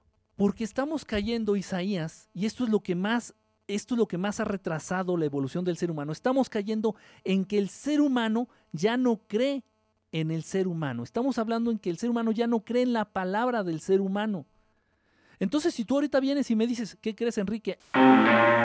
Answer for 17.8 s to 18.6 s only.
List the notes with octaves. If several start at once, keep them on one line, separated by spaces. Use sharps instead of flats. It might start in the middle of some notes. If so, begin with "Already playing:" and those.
C3
A2
A#2